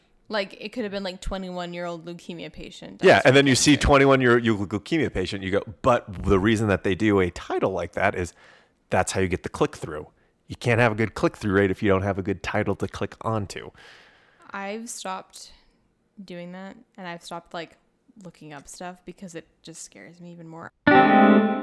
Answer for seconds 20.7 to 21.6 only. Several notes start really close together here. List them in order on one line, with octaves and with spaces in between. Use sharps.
D4 G4 C4 A3 G#3